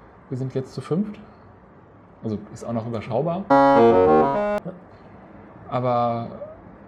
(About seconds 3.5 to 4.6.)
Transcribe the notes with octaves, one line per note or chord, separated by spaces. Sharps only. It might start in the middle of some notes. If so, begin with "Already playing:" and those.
Already playing: C#3 C#4
A#2 A#3
F#2 F#3
D#2 D#3
C#3
G#3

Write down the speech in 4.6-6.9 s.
Ja. Aber